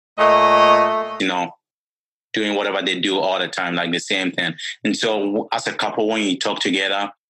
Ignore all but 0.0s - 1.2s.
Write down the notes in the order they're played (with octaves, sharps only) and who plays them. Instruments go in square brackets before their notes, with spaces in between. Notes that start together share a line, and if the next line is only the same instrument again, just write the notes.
[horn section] A#2 C#5 D#5 [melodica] A3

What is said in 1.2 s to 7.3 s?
you know doing whatever they do all the time, like the same thing. And so, as a couple, when you talk together,